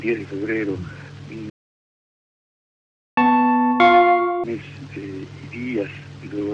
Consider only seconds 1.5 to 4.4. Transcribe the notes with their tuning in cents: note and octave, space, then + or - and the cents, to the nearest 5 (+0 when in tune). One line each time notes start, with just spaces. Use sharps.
B3 +0 A5 +0 C#6 +0
F4 +20 F5 +0 C#6 +0